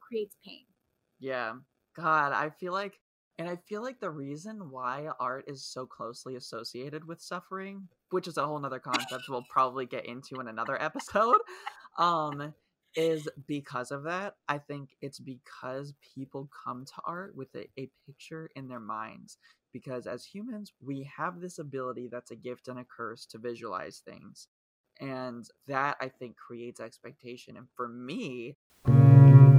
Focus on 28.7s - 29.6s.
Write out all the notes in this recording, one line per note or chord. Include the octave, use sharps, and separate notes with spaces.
A#2 C#3
B2